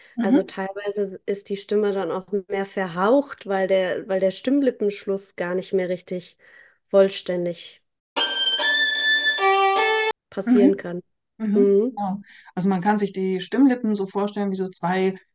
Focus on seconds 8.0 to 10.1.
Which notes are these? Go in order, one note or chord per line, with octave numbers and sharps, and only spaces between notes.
G6
A6
A6
G4
A4